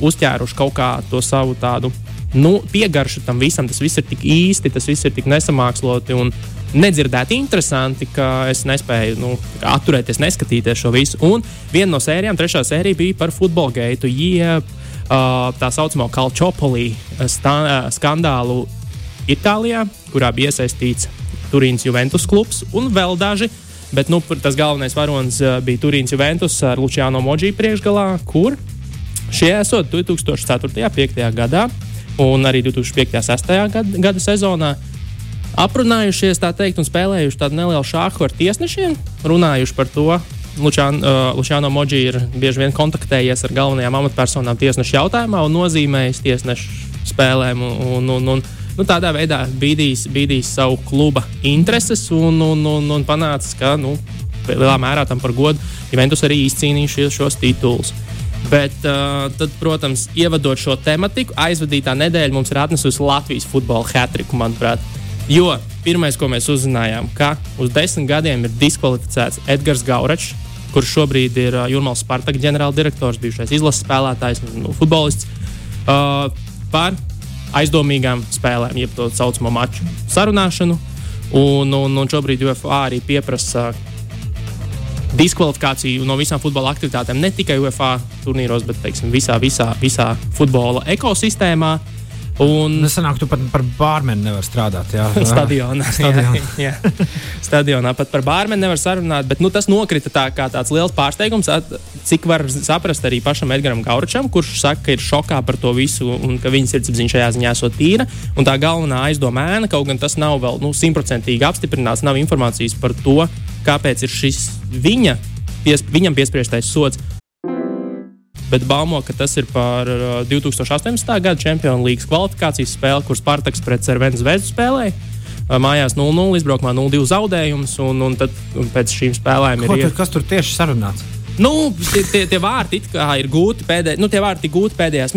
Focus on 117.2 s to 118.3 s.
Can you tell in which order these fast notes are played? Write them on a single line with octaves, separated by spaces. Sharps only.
F3 C4 B3 E4 G3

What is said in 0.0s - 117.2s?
uzķēruši kaut kā to savu tādu nu, piegaršu tam visam. Tas viss ir tik īsti, tas viss ir tik nesamāksloti un nedzirdēti interesanti, ka es nespēju nu, atturēties, neskatīties šo visu. Un viena no sērijām, trešā sērija bija par futbola geitu, jeb uh, tā saucamo Kalčopolī skandālu Itālijā, kurā bija iesaistīts Turīnas Juventus klubs un vēl daži. Bet nu, tas galvenais varonis uh, bija Turīnas Juventus ar Lučiāno Modžiju priekšgalā, kur šie esot 2004. un 2005. gadā un arī 2005. un 2006. Gada, gada sezonā aprunājušies, tā teikt, un spēlējuši tādu nelielu šāhu ar tiesnešiem, runājuši par to. Lučān, uh, Lučāno Modži ir bieži vien kontaktējies ar galvenajām amatpersonām tiesneša jautājumā un nozīmējis tiesnešu spēlēm. Un, un, un, nu, tādā veidā bīdīs, bīdīs savu kluba intereses un, un, un, un panācis, ka nu, lielā mērā tam par godu Juventus arī izcīnījušies šos titulus. Bet, uh, tad, protams, ievadot šo tematiku, aizvadītā nedēļa mums ir atnesusi Latvijas futbola hatriku, manuprāt. Jo pirmais, ko mēs uzzinājām, ka uz desmit gadiem ir diskvalificēts Edgars Gauračs, kurš šobrīd ir uh, Jurmāls Spartaka ģenerāldirektors, bijušais izlases spēlētājs, nu, futbolists, uh, par aizdomīgām spēlēm, jeb tā saucamo maču sarunāšanu. Un, un, un šobrīd UFA arī pieprasa diskvalifikāciju no visām futbola aktivitātēm, ne tikai UFA turnīros, bet teiksim, visā, visā, visā futbola ekosistēmā. Un Tas sanāk, tu pat par bārmeni nevar strādāt. Jā, Stadionā. Stadionā. Jā, jā. Stadionā pat par bārmeni nevar sarunāt, bet nu, tas nokrita tā kā tāds liels pārsteigums. At, cik var saprast arī pašam Edgars Gauračam, kurš saka, ka ir šokā par to visu un ka viņa sirdsapziņa šajā ziņā esot tīra. Un tā galvenā aizdoma ēna, kaut gan tas nav vēl nu, simtprocentīgi apstiprināts, nav informācijas par to, kāpēc ir šis viņa, pies, viņam piespriestais sots.